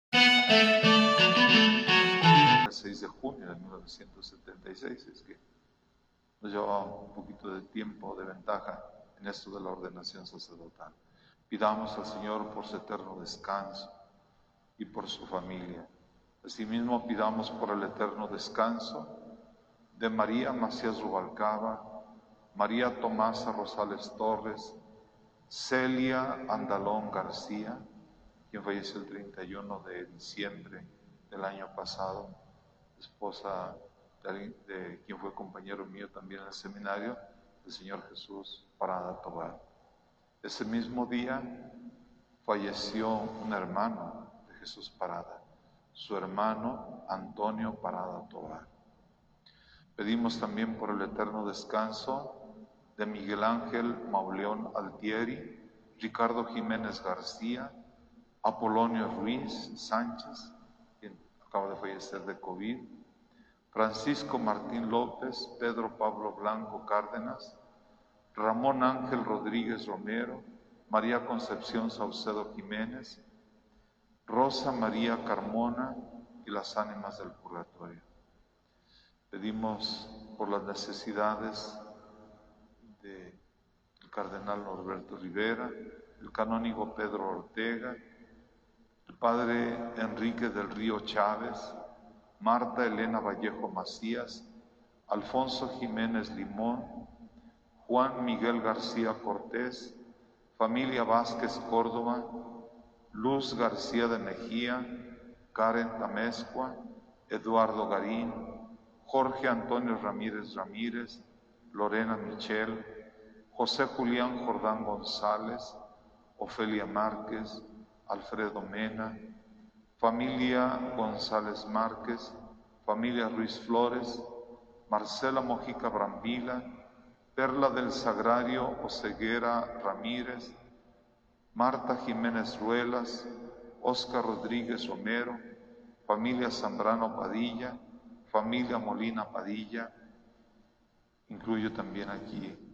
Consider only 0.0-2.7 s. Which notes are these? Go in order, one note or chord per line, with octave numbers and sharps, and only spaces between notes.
B3 F#5
A3 E5
A3 D5
F#3
B3
F#3
A3
F#3 F#4
E3 A4
D3
B2